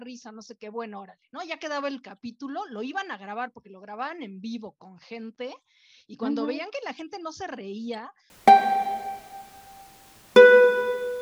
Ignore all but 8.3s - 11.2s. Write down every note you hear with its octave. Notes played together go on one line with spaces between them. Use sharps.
G5
B4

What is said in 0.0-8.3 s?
risa, no sé qué, bueno, órale, ¿no? Ya quedaba el capítulo, lo iban a grabar porque lo grababan en vivo con gente y cuando veían que la gente no se reía,